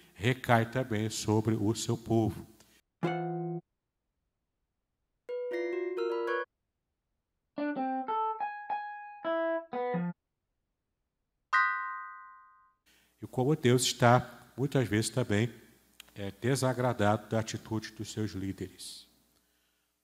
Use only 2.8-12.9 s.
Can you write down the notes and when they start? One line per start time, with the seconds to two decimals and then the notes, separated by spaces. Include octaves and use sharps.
3.03 E3 F4 C5 F#5
5.29 B4
5.51 E4 F4 D5 A#6 C7
5.73 F#4
5.97 F4 A#4 E6 F6
6.10 D5 B5
6.27 B4 C#5 C#6 F#6 G#6
7.58 D4
7.76 C4
8.08 A4
8.40 G#5
8.70 G#5
9.25 E4
9.73 B3
9.94 F3
11.53 C6 D#6 F#6 G6 A#6 B6